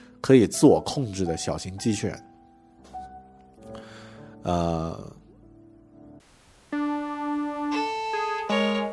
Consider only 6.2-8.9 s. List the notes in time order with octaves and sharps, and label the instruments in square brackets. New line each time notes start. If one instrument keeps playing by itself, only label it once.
[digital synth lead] D4
[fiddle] A4
[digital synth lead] G#4
[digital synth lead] G#3 [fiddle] A#4 C#5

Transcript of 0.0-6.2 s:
可以自我控制的小型机器人，呃。